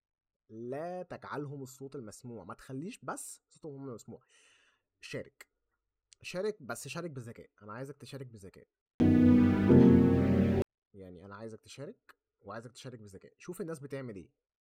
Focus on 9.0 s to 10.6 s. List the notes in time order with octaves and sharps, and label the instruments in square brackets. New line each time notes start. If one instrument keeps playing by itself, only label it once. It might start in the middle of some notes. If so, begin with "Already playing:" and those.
Already playing: [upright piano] G1 F#2 D#3 [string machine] B3
[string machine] G3
[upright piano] F#1 F2 C3 F3 A#3 [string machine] F#3
[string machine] G3